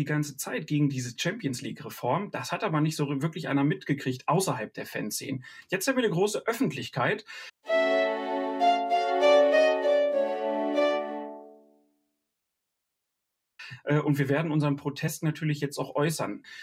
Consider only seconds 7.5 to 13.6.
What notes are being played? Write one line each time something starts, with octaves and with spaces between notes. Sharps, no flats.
A3 C#4 F#4 A4 E5
F5
C#4 F#4 A4 F5
D5
D#5
D5
A3 D4 F#4 C#5
D5